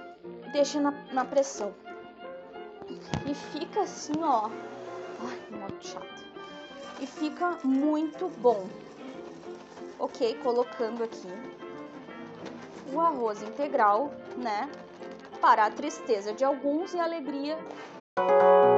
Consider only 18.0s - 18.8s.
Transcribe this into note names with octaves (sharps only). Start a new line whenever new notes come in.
F#3 B4
G#4
F#3 B4
B2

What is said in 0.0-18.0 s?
Deixa na, na pressão. E fica assim, ó. Ai, muito chato. E fica muito bom. Ok, colocando aqui o arroz integral, né? Para a tristeza de alguns e a alegria